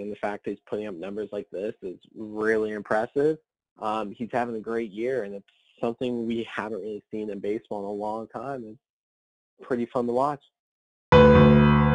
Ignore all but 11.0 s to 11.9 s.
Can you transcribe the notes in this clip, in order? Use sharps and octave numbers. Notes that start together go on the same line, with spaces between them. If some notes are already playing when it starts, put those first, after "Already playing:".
D2 B4
D2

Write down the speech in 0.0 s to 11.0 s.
And the fact that he's putting up numbers like this is really impressive. Um, he's having a great year, and it's something we haven't really seen in baseball in a long time. It's pretty fun to watch.